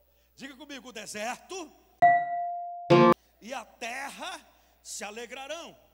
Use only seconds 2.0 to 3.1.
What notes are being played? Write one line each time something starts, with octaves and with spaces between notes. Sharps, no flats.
F5
F3 A#3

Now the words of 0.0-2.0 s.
Diga comigo: o deserto